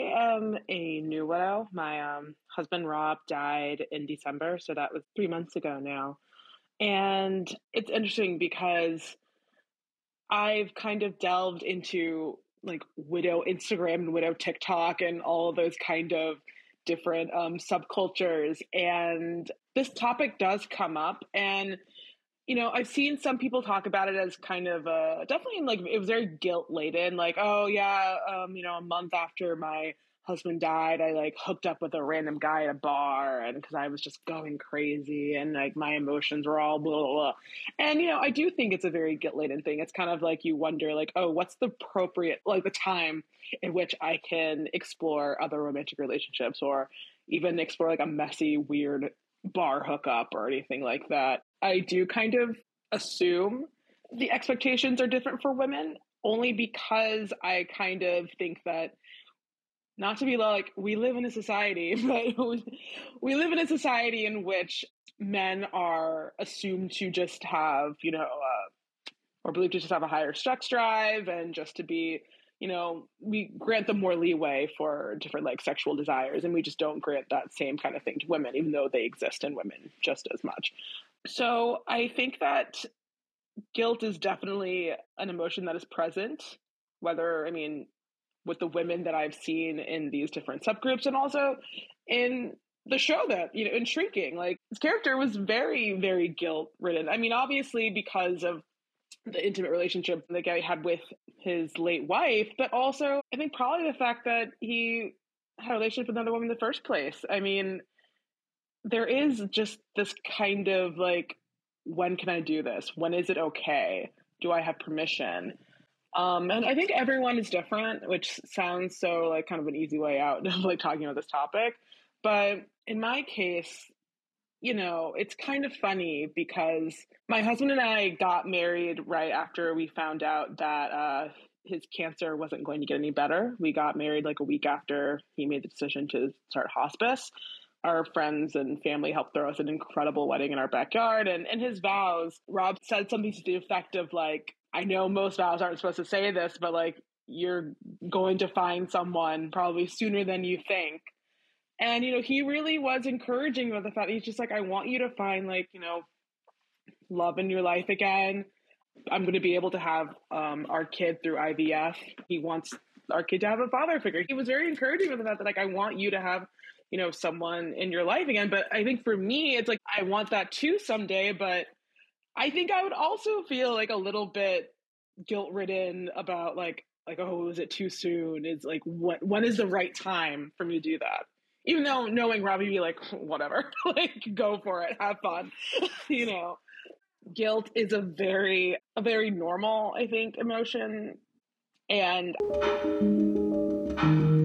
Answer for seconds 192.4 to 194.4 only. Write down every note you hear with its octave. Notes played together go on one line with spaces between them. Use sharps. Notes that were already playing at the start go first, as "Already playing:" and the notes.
Already playing: G#4
D5
G#4
D#4
G#3
D#4
G#4
D5
D#4
D#4
D#3
D#3